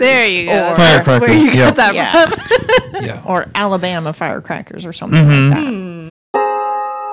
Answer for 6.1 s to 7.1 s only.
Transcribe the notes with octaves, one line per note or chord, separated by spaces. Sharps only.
G#4 C5 A#5 E6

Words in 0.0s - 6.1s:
there you go. Or, That's where you yeah. got that Yeah. from. yeah. or Alabama firecrackers or something like mm-hmm.